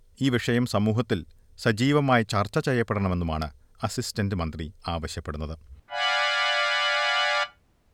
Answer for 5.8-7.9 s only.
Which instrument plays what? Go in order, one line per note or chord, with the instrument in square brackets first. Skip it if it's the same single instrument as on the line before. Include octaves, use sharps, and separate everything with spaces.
[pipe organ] D5 F5 F#5 G#5 B5